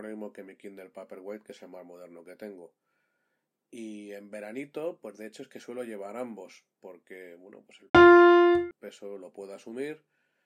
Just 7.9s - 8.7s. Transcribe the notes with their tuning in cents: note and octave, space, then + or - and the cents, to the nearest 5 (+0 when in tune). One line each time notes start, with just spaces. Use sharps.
F4 -5